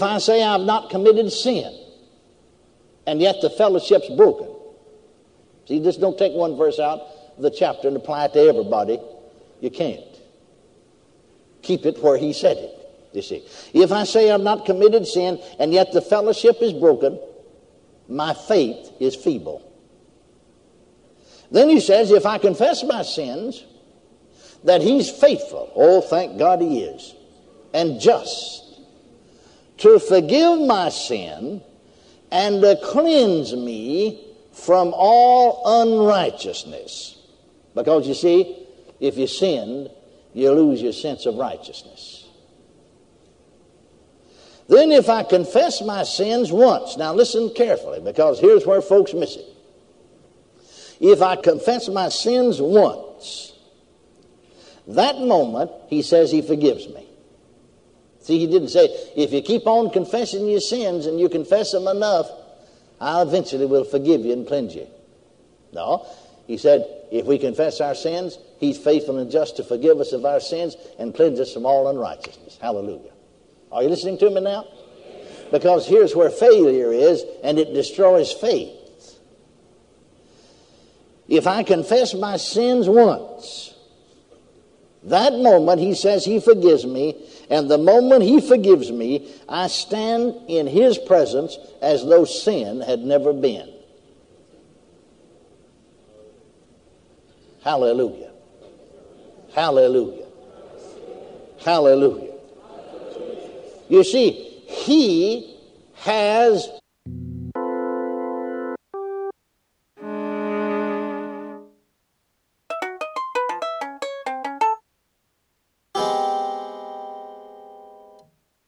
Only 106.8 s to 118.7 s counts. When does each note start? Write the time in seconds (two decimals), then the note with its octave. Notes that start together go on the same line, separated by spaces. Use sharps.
107.06 F2 B2
107.55 C4 F4 A4 B4
108.94 G4
110.01 G#3 D4
112.70 E5
112.82 F#4
113.01 D#5
113.16 C6
113.35 B4
113.49 F3
113.62 E5
113.81 C#4
114.02 C#5
114.26 C4
114.44 C#4
114.61 A4
115.95 G#3 B3 C4 G4